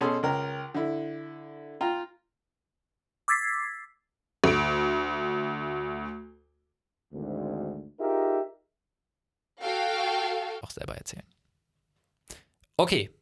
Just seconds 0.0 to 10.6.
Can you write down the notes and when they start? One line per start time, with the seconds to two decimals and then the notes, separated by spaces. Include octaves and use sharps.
0.01 B2 C#4 G#4 A4 C6
0.23 C#2 A#4 G5
0.74 D3 E4
1.81 F4 G5 A#5
3.28 D6 E6 G#6 A6 B6 C7
4.44 D2 D7
7.13 G#1 D2
8.00 D#4 F4 G4 G#4 A#4 E5
9.61 F#4 A4 F5 G5